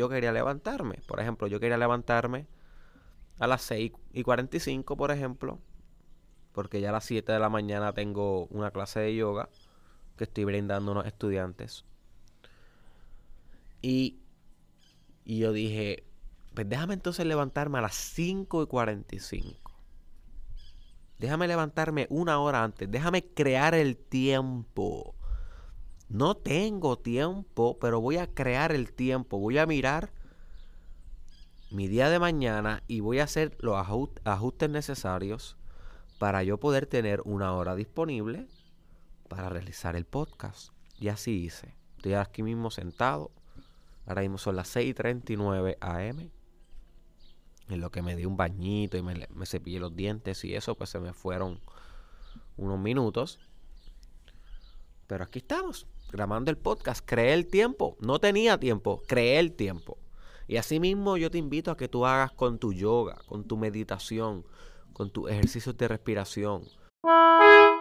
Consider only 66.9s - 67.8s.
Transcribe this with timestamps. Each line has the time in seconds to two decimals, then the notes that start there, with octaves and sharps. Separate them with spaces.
67.06 E4
67.40 G#4